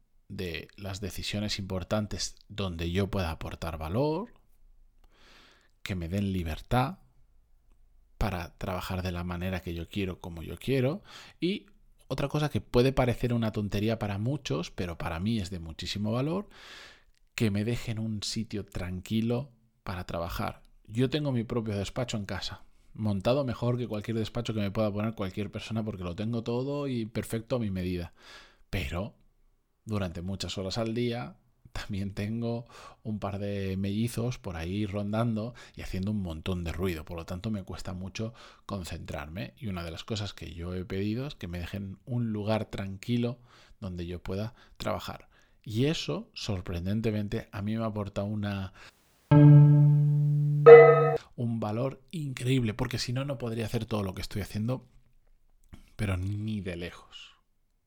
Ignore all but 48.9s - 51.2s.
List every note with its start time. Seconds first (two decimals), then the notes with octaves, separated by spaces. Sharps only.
49.31 D3
50.66 A#4 E5 F#5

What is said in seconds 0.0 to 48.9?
de las decisiones importantes donde yo pueda aportar valor, que me den libertad para trabajar de la manera que yo quiero, como yo quiero, y otra cosa que puede parecer una tontería para muchos, pero para mí es de muchísimo valor, que me dejen un sitio tranquilo para trabajar. Yo tengo mi propio despacho en casa, montado mejor que cualquier despacho que me pueda poner cualquier persona porque lo tengo todo y perfecto a mi medida. Pero durante muchas horas al día también tengo un par de mellizos por ahí rondando y haciendo un montón de ruido. Por lo tanto, me cuesta mucho concentrarme. Y una de las cosas que yo he pedido es que me dejen un lugar tranquilo donde yo pueda trabajar. Y eso, sorprendentemente, a mí me aporta una,